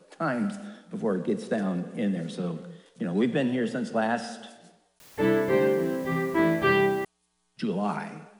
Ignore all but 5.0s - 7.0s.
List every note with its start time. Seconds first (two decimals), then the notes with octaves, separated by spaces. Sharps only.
5.19 C3 G3 D4 E4 A4
5.48 D3 A3 D4 G4 C5
5.77 E3 G3 C4 E4
6.06 C3 E3 C4 G4
6.34 E3 A3 D4 E4
6.63 C3 G3 E4 G4